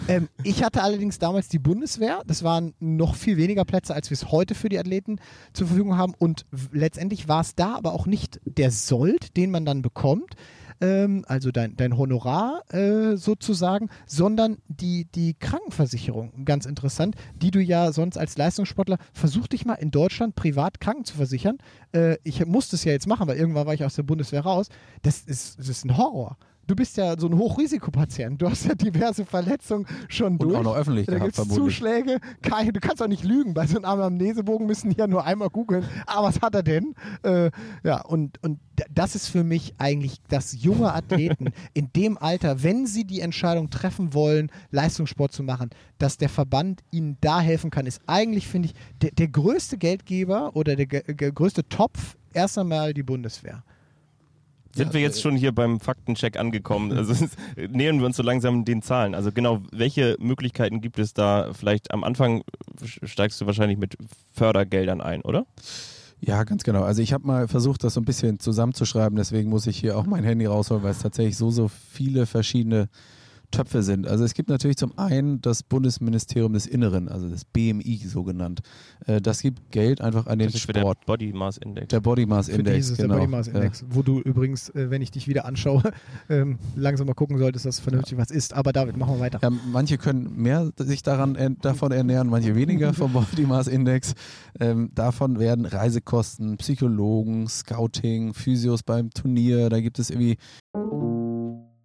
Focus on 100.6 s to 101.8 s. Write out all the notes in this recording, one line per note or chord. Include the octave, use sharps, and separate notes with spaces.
G#3
A3
D3
A#2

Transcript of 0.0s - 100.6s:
Ähm, ich hatte allerdings damals die Bundeswehr, das waren noch viel weniger Plätze, als wir es heute für die Athleten zur Verfügung haben und letztendlich war es da aber auch nicht der Sold, den man dann bekommt, ähm, also dein, dein Honorar äh, sozusagen, sondern die, die Krankenversicherung, ganz interessant, die du ja sonst als Leistungssportler, versuch dich mal in Deutschland privat kranken zu versichern. Äh, ich musste es ja jetzt machen, weil irgendwann war ich aus der Bundeswehr raus. Das ist, das ist ein Horror du bist ja so ein Hochrisikopatient. Du hast ja diverse Verletzungen schon Und durch. auch noch öffentlich da gehabt, gibt's. Zuschläge. Keine, du kannst auch nicht lügen. Bei so einem Anamnesebogen müssen die ja nur einmal googeln. Ah, was hat er denn? Äh, ja, und, und das ist für mich eigentlich, dass junge Athleten in dem Alter, wenn sie die Entscheidung treffen wollen, Leistungssport zu machen, dass der Verband ihnen da helfen kann, ist eigentlich, finde ich, der, der größte Geldgeber oder der ge größte Topf erst einmal die Bundeswehr. Sind wir jetzt schon hier beim Faktencheck angekommen? Also nähern wir uns so langsam den Zahlen. Also genau, welche Möglichkeiten gibt es da? Vielleicht am Anfang steigst du wahrscheinlich mit Fördergeldern ein, oder? Ja, ganz genau. Also ich habe mal versucht, das so ein bisschen zusammenzuschreiben, deswegen muss ich hier auch mein Handy rausholen, weil es tatsächlich so, so viele verschiedene Töpfe sind. Also es gibt natürlich zum einen das Bundesministerium des Inneren, also das BMI so genannt. Äh, Das gibt Geld einfach an den Das ist für der Sport. Body Mass Index. Der Body Mass Für Index, dieses genau. der Body Mass Index, wo du übrigens, äh, wenn ich dich wieder anschaue, ähm, langsam mal gucken solltest, dass vernünftig was ist. Aber David, machen wir weiter. Ja, manche können mehr sich daran äh, davon ernähren, manche weniger vom Body Mass Index. Ähm, davon werden Reisekosten, Psychologen, Scouting, Physios beim Turnier, da gibt es irgendwie